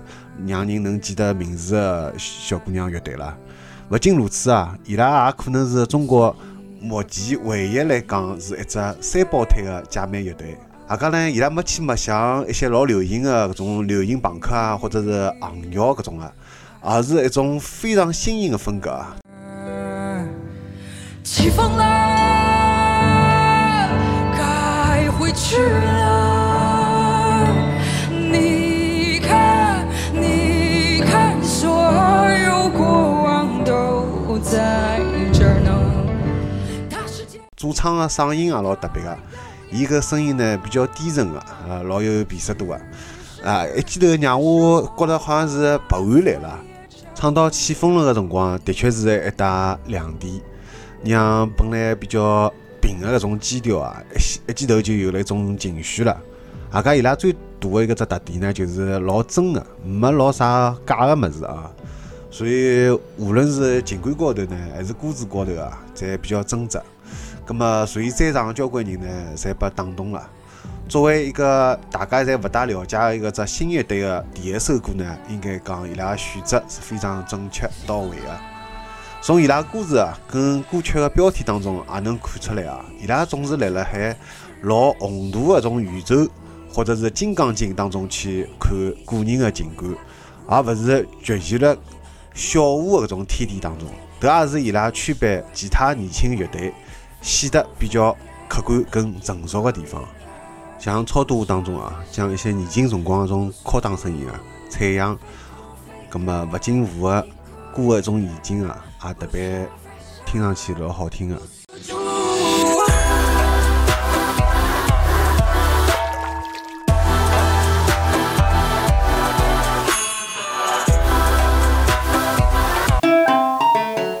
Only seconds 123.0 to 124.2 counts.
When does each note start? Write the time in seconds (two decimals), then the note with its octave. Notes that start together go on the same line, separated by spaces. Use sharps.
123.03 E4
123.28 C4
123.60 A#5
123.75 A3
123.97 F#3